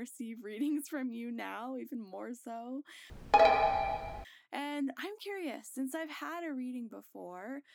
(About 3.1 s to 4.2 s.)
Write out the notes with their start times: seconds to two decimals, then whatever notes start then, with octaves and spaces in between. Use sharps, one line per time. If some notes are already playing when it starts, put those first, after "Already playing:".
3.34 G#5
3.39 E5
3.45 G5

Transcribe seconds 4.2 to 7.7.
And I'm curious, since I've had a reading before,